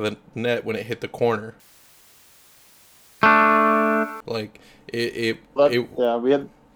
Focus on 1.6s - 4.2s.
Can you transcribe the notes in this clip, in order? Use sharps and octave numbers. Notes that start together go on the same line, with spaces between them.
A3 D4